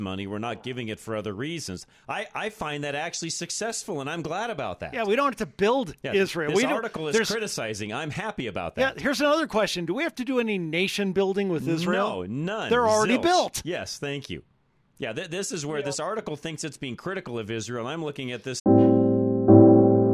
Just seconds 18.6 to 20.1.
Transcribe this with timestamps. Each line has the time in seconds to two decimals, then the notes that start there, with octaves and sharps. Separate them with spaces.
18.66 A2 G3 C4
19.48 A2 G3 C4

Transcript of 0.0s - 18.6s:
money. We're not giving it for other reasons. I, I find that actually successful, and I'm glad about that. Yeah, we don't have to build Yeah, Israel. This we article is there's- criticizing. I'm happy about that. Yeah, that. here's another question. Do we have to do any nation building with Israel? No, none. They're already Zilch. built. Yes, thank you. Yeah, th- this is where this article thinks it's being critical of Israel. I'm looking at this